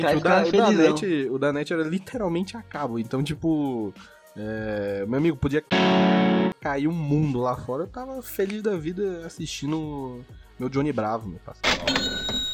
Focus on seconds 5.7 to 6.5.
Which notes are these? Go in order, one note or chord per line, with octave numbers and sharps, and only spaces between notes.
F#3 A3 C#4 E4 F#4